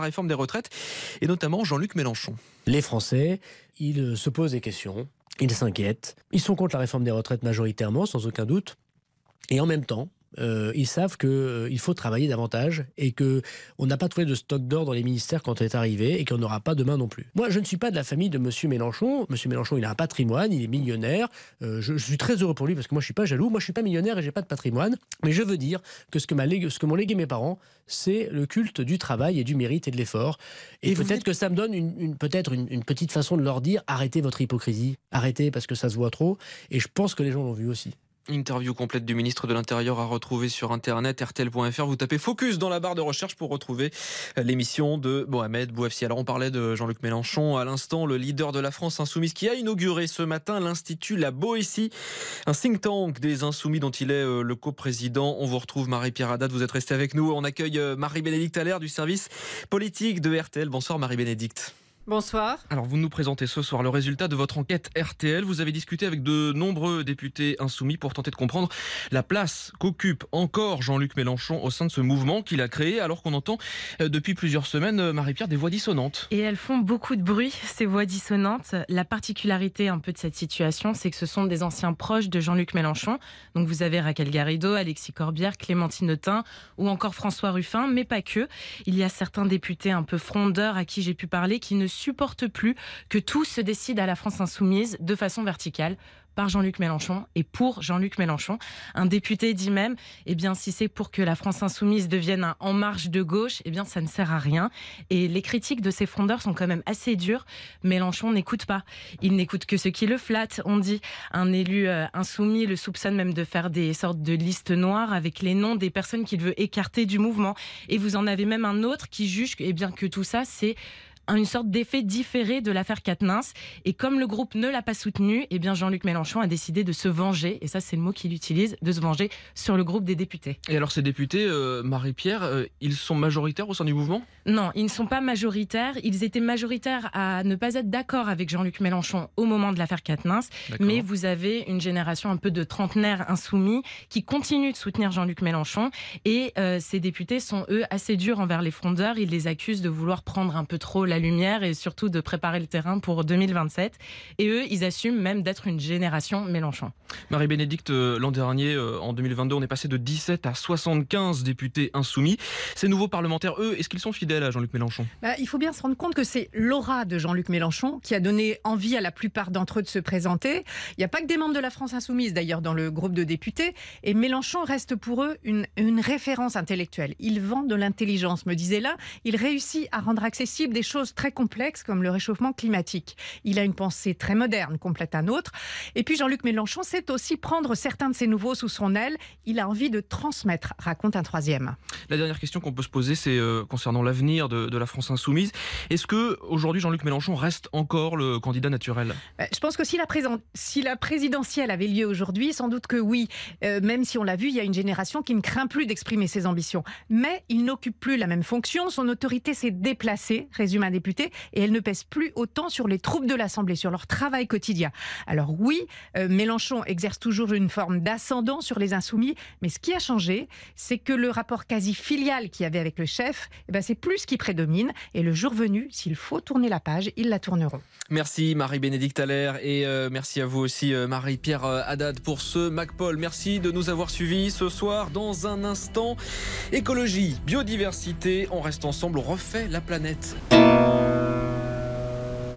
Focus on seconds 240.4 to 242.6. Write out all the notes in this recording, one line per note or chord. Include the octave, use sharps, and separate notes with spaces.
B2 A#3 E4 A5